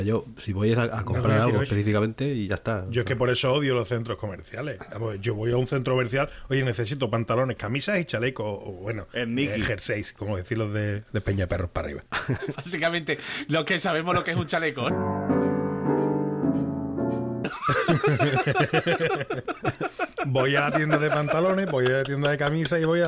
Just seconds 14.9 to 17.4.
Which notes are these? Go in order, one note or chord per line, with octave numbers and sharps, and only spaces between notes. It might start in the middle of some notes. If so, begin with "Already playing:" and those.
Already playing: G1 G2 D3 F#3
F#2 D3 G3 B3 D4
D3 G3 B3 D#4 G#4
F1 F2 C#3 E3 A3
B2 F#3 A3 C#4 F4